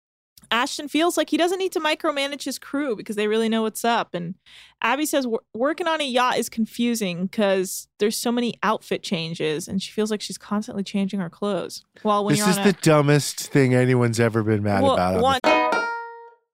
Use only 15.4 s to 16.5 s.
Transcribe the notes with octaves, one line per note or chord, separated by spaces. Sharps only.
B3 D#4 D#5
A#4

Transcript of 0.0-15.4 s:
Ashton feels like he doesn't need to micromanage his crew because they really know what's up. And Abby says working on a yacht is confusing because there's so many outfit changes, and she feels like she's constantly changing her clothes. While when this is the dumbest thing anyone's ever been mad well, about on one-